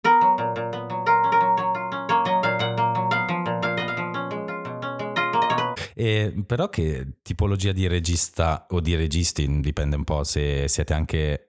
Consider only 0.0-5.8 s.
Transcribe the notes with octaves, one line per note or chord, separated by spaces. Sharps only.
B3 A#4
F#3
A#2
A#2
B3
F#3
F4 A#4
C#4
A#4
F#3
F#3 C#5
F4
C#4
A#3 C#5
F#3 D#5
A#2 F5
A#2 F#5
A#3
F#3
B3 F5
F3
A#2
A#2 F5
B3 D#5
F5
F3
C#4
G#3
F4
B2
C#4
G#3
F4 D#5
A#3
D#5
B2 C#5
B4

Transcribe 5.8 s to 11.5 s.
E, però che tipologia di regista o di registi, dipende un po' se siete anche...